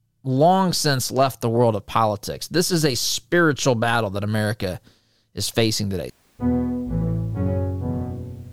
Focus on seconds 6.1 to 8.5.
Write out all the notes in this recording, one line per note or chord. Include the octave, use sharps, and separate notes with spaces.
E2 B2 B3
A1 A2 E3
F#2 C#3 F#3 C#4
F#1 E2 B2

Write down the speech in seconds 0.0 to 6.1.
long since left the world of politics. This is a spiritual battle that America is facing today.